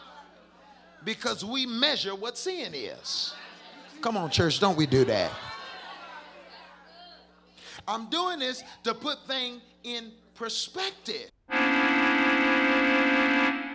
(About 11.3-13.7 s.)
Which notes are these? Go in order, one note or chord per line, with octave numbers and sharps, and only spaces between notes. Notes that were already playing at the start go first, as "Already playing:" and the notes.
A#3 B3 C#4 D4 E4 C5